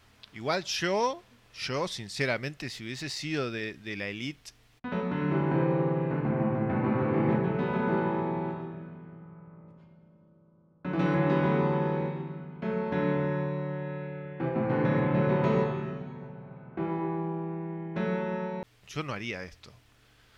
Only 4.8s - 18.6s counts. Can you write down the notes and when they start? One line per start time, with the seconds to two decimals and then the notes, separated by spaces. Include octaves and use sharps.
4.84 B3
4.92 F#3 A3
5.11 D3 F#3
5.31 E3 G3
5.51 C3 E3
6.10 B2 D3
6.25 A2 C3
6.40 A2
6.55 A2
6.69 G2 B2
6.84 A2 C3
6.99 B2 D3
7.14 E3 G3
7.28 F#3 A3
7.44 F#3 A3
7.59 G3 B3
7.73 F#3 A3
7.88 E3 G3
10.85 D3 F#3
10.93 E3
10.99 D3 F#3
11.14 D3 F#3
11.29 G3 B3
11.44 F#3 A3
12.62 F#3 A3
12.92 D3 F#3
14.40 C3 E3
14.55 A2 C3
14.70 B2 D3
14.85 D3 F#3
14.99 D3 F#3
15.14 F#3 A3
15.29 G3 B3
15.44 F#3 A3
16.77 E3 G3
17.96 F#3 A3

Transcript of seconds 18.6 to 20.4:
yo no haría esto.